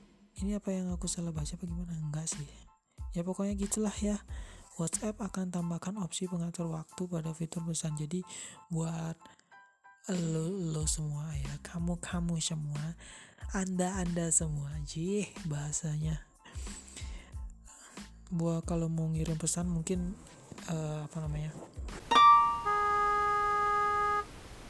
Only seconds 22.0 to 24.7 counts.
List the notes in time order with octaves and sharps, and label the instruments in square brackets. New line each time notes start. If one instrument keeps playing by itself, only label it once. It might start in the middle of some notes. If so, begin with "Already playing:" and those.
[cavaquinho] A#5 D6
[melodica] G#4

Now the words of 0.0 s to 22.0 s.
ini apa yang aku salah baca apa gimana? Enggak sih. Ya pokoknya gitulah ya WhatsApp akan tambahkan opsi pengatur waktu pada fitur pesan. Jadi buat lo lo semua ya kamu kamu semua anda anda semua jih bahasanya. Buat kalau mau ngirim pesan mungkin uh, apa namanya